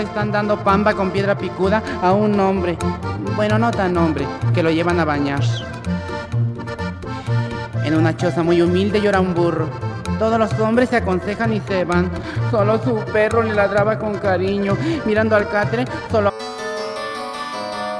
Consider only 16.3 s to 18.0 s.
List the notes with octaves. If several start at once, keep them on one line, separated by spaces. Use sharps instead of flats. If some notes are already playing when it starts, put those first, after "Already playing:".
Already playing: A2
B3 E5
G#3 A4
A2 G#4
A2 D4
B3 C#4
E3 D4
G#2 E4
G#2 D4